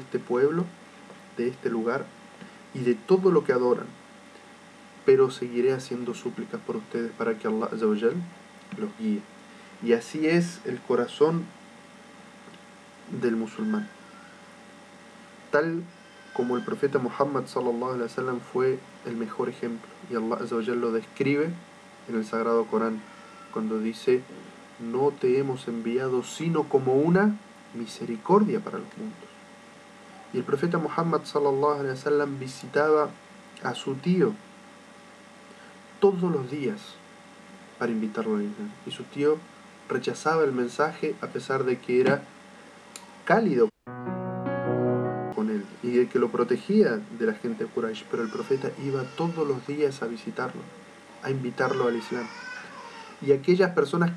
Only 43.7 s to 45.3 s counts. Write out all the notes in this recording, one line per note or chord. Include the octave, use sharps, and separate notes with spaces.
B2
F#3
B2
C#4
B2 D#3
G#3
F#4